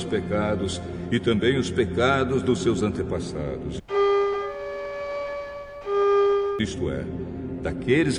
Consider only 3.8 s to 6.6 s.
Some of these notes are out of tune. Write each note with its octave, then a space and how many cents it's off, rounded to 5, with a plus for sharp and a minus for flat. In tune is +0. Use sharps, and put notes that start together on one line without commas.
G4 +40
D5 -45
G4 +45